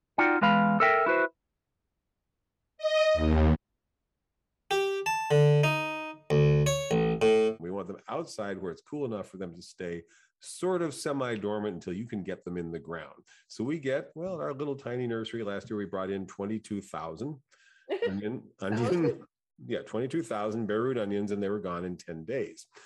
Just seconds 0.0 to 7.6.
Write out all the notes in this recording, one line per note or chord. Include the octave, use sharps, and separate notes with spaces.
D#4 F4 F#4 D5 F#5 G5
E2 G#3 B4 F5 B5
A4 A#4 E5 G5
E4 F#4 B4 C5
D#5
D#2
G4
A5
D3
D#4
D2
C#5
A1
A2